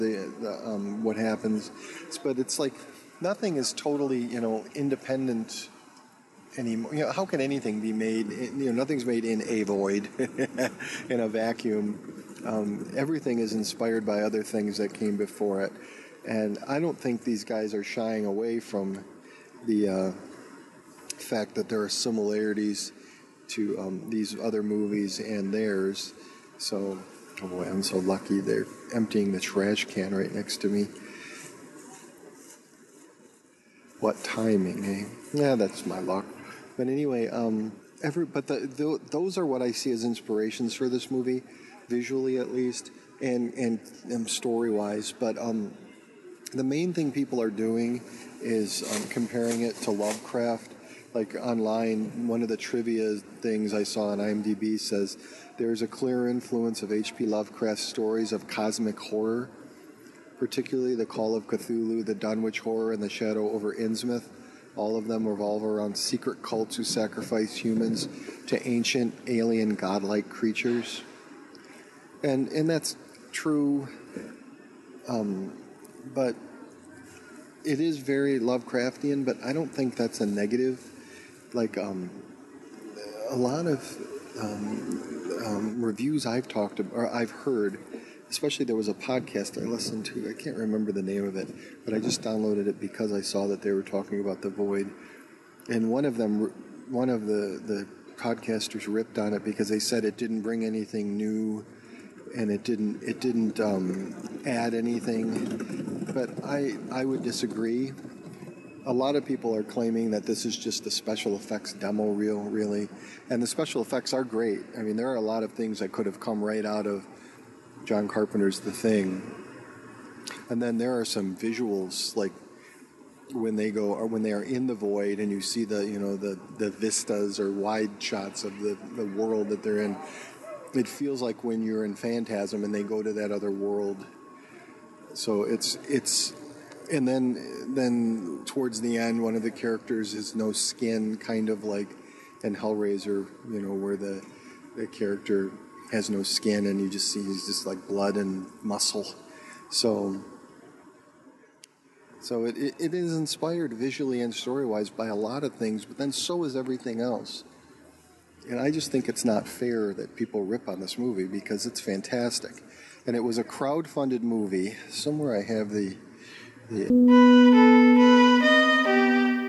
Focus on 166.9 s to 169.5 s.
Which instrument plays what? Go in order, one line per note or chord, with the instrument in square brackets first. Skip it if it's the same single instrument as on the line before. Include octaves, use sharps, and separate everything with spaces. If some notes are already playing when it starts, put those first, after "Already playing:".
Already playing: [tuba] B3
[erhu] B4
A4
B4
[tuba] C4 [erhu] D#5
[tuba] B3 [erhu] G4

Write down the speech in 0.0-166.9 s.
the, the um, what happens but it's like nothing is totally you know independent anymore you know how can anything be made you know nothing's made in a void in a vacuum um, everything is inspired by other things that came before it and i don't think these guys are shying away from the uh, fact that there are similarities to um, these other movies and theirs so, oh boy, I'm so lucky they're emptying the trash can right next to me. What timing, eh? Yeah, that's my luck. But anyway, um, every but the, the, those are what I see as inspirations for this movie, visually at least, and and, and story wise. But um, the main thing people are doing is um, comparing it to Lovecraft. Like online, one of the trivia things I saw on IMDb says there's a clear influence of H.P. Lovecraft's stories of cosmic horror, particularly the Call of Cthulhu, the Dunwich Horror, and the Shadow over Innsmouth. All of them revolve around secret cults who sacrifice humans to ancient alien godlike creatures. And and that's true. Um, but it is very Lovecraftian, but I don't think that's a negative. Like um, a lot of um, um, reviews I've talked about, or I've heard, especially there was a podcast I listened to. I can't remember the name of it, but I just downloaded it because I saw that they were talking about the void, and one of them, one of the the podcasters ripped on it because they said it didn't bring anything new, and it didn't it didn't um, add anything. But I I would disagree. A lot of people are claiming that this is just a special effects demo reel, really, and the special effects are great. I mean, there are a lot of things that could have come right out of John Carpenter's The Thing. And then there are some visuals like when they go or when they are in the void and you see the you know the the vistas or wide shots of the the world that they're in. It feels like when you're in Phantasm and they go to that other world. So it's it's and then then towards the end one of the characters is no skin kind of like in Hellraiser, you know, where the the character has no skin and you just see he's just like blood and muscle. So so it, it, is inspired visually and story wise by a lot of things, but then so is everything else. And I just think it's not fair that people rip on this movie because it's fantastic. And it was a crowd-funded movie. Somewhere I have the the